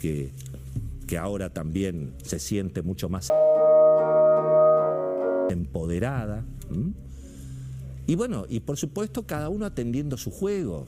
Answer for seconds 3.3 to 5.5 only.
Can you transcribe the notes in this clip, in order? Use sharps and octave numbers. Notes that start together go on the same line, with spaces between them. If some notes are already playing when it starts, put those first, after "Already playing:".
Already playing: D#3
D#3 A#3 D#4 F#4
D#3 A#3 D#4 F#4
D#3 A#3 D#4 F#4
F#2 C#3 A#3
F#2 C#3 A#3